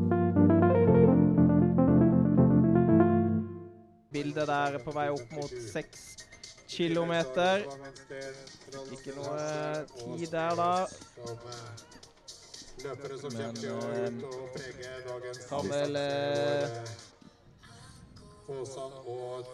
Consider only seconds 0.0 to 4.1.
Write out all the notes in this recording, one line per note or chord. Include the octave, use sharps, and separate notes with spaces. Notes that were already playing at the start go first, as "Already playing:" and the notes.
Already playing: G2 F3 A#3
F4
G2 F3 A#3 D4
E4
F4
C5
A#4
F2 C3 F3 A3 A4
A#4
A4
C4
D4
F2 C3 F3 A3 D4
D4
F4
C4
E2 C3 F3 A3 D4
E4
C4
D4
E2 C3 F3 A3 C4
D4
E4
F4
G2 E3 A3 E4
F4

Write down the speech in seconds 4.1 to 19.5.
bildet der på vei opp mot seks kilometer. Ikke noe tid der, da. Løpere som Men, kommer til å eh, ut og prege dagens kan vel, distanse eh, Åsan og